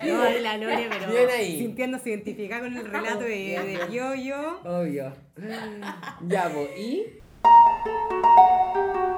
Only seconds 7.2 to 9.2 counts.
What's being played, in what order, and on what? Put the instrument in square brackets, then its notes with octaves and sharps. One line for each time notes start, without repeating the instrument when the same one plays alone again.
[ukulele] A#5
A5
A4
F#4
A#5
F#5
G4
F#4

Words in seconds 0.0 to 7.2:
No, de la Lore, pero Bien ahí. sintiéndose identificada con el relato de, de yo, yo. Obvio. ya, pues, ¿y?